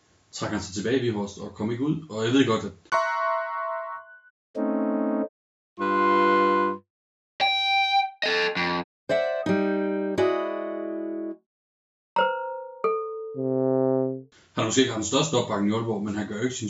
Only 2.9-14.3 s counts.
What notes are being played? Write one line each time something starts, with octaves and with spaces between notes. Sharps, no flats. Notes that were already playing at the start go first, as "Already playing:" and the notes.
E5 A#5 C6 C#6 F#6
A3 C4 C#4 D#4
G2 F4 B4 C6
G5
A4 D#5
F2
C5 D5 E5 F#5
G3 D#4
G#3 E4 F#4 D5 D#5
B4 C5 A#5
A4
C3